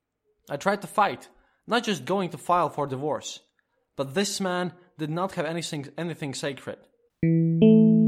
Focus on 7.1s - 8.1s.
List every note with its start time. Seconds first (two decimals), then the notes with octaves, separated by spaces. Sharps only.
7.23 E3
7.62 A3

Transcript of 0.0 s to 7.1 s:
I tried to fight, not just going to file for divorce. But this man did not have anything, anything sacred.